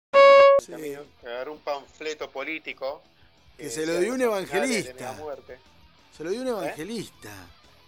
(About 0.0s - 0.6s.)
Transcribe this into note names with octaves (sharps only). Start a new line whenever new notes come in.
C#5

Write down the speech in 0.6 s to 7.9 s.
Sí. camino, agarró un panfleto político Que se lo dio un evangelista. muerte. se lo dio un evangelista.